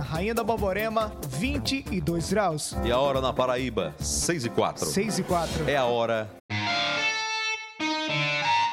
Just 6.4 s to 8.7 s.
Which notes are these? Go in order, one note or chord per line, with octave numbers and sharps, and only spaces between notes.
G#2
D3 F5
A4
D#4
D3
G#5 A#5